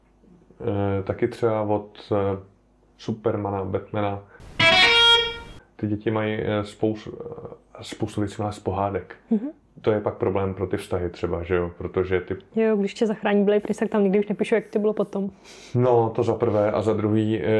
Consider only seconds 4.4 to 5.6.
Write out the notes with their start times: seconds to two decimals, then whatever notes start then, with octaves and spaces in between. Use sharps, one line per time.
4.60 E4
4.72 F#4
4.84 A#4